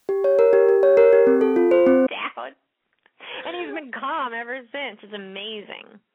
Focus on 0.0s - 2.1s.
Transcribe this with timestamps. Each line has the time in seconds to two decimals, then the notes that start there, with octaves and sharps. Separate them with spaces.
0.09 G4
0.24 C#5
0.39 A#4
0.53 G4
0.69 G4
0.83 C#5
0.97 A#4
1.13 G4
1.27 C4
1.41 A4
1.56 F4
1.71 C5
1.86 C4